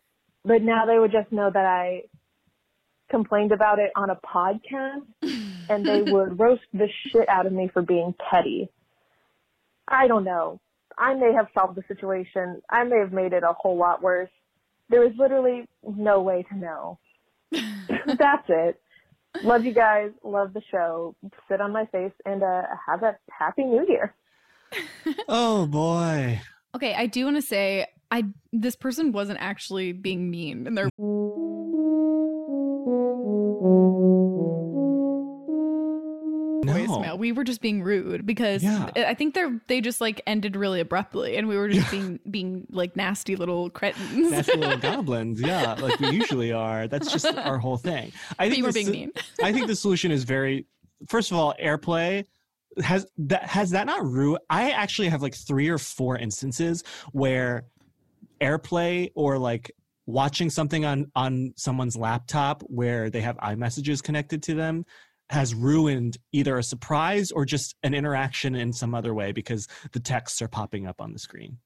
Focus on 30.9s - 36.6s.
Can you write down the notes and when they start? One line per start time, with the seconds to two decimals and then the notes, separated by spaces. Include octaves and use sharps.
30.99 G#3
31.37 E4
31.74 D#4
32.48 C#4
32.86 B3
33.24 G#3
33.61 F#3
33.98 F#3
34.36 E3
34.73 C#4
35.49 D#4
36.23 D#4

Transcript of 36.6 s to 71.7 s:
No. voicemail. We were just being rude because Yeah. I think they're they just like ended really abruptly, and we were just being being like nasty little cretins. Nasty little goblins, yeah, like we usually are. That's just our whole thing. I think you were being mean. I think the solution is very. First of all, AirPlay has that has that not ruined. I actually have like three or four instances where AirPlay or like watching something on on someone's laptop where they have iMessages connected to them has ruined either a surprise or just an interaction in some other way because the texts are popping up on the screen.